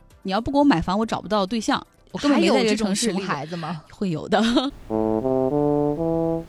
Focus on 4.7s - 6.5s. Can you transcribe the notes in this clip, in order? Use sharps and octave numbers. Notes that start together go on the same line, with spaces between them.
A2
C3
D3
E3